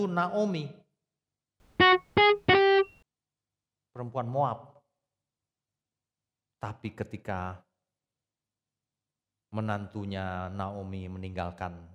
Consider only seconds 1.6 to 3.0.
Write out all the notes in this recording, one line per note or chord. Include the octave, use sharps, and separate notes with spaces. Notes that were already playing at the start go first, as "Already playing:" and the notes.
F#4
G#4
F#4
G4